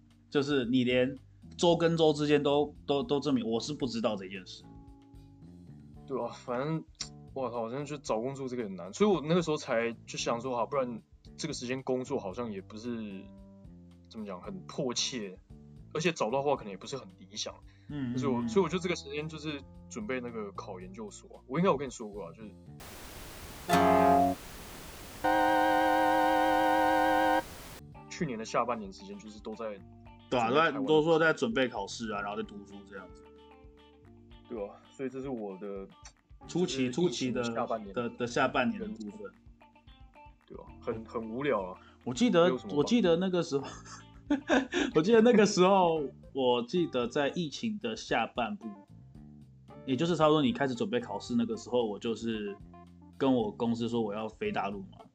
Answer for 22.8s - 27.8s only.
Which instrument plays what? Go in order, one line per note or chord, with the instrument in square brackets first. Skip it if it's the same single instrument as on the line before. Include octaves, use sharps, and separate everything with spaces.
[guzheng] F#2 E5 A5 [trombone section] F3 G#4 [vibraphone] F5
[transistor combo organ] D#4 C5 F#5 G5 A#5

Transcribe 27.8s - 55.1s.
去年的下半年时间就是都在，对啊，都在都说在准备考试啊，然后在读书这样子，对啊，所以这是我的初期初期的下半年的的下半年的部分，对啊，很很无聊啊，我记得我记得那个时候，我记得那个时候，我记得在疫情的下半部。也就是差不多你开始准备考试那个时候，我就是跟我公司说我要飞大陆嘛，